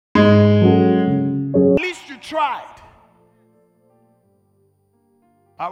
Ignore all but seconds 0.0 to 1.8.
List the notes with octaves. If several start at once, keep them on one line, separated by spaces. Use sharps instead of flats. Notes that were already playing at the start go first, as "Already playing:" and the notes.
G#2 G#3
F#3 C#4 F#4 A4
C#3
F#3 C#4 G#4 C#5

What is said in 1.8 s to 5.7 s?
least you tried. I'd